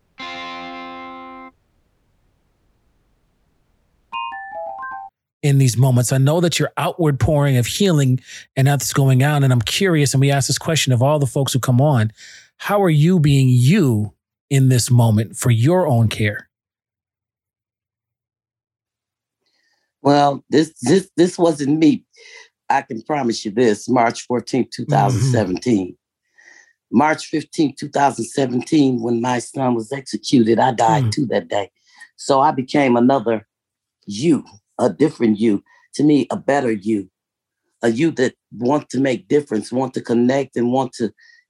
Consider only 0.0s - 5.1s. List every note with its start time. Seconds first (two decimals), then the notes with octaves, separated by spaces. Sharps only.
0.20 C4 F4
4.12 A#5 C6 D#7 F7
4.32 G5 A6
4.52 E5 G#5
4.66 G5 A5
4.79 C6 G6
4.91 G5 A5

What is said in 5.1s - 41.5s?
in these moments. I know that your outward pouring of healing and that's going on. And I'm curious, and we ask this question of all the folks who come on, how are you being you in this moment for your own care? Well, this this this wasn't me. I can promise you this. March 14, 2017. Mm-hmm. March 15, 2017, when my son was executed, I died mm. too that day. So I became another you, a different you, to me, a better you, a you that want to make difference, want to connect, and want to